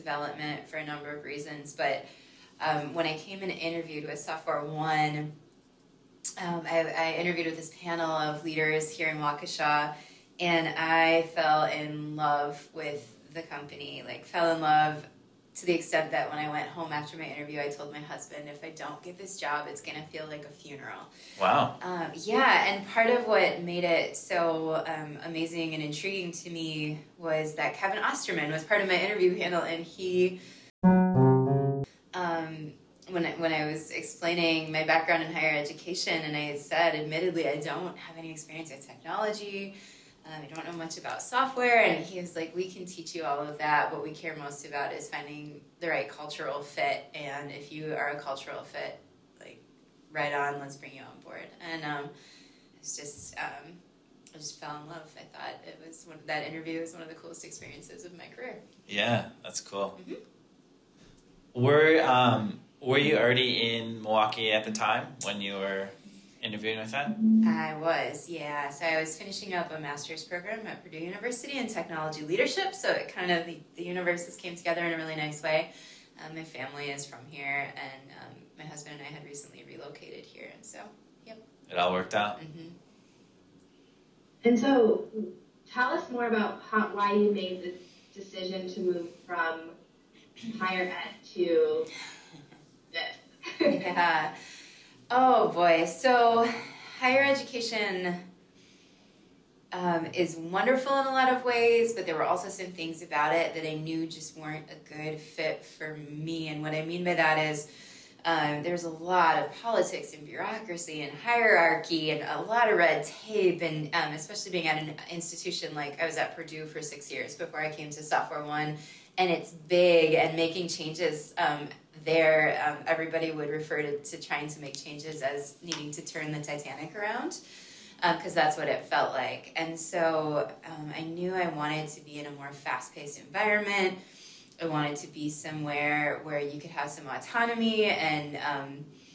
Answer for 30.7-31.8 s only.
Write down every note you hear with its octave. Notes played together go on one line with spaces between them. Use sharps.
F#3
C3
C#3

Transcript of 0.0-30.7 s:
development for a number of reasons. But um, when I came and interviewed with Software One, um, I, I, interviewed with this panel of leaders here in Waukesha, and I fell in love with the company. Like, fell in love to the extent that when I went home after my interview, I told my husband, if I don't get this job, it's going to feel like a funeral. Wow. Um, yeah, and part of what made it so um, amazing and intriguing to me was that Kevin Osterman was part of my interview panel, and he.